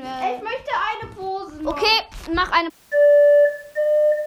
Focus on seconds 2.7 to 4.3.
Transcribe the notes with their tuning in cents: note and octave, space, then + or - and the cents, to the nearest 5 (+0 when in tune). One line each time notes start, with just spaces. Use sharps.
D5 -15
D5 +40